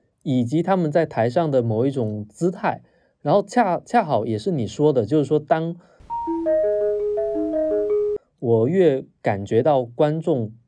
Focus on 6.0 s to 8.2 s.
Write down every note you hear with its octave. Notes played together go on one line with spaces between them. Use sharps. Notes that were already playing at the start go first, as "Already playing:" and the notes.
A#5
E4
D#5
G#4
G#4
G#4
E5
D#4
D#5
G#4
G#4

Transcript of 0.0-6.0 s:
以及他们在台上的某一种姿态，然后恰恰好也是你说的，就是说当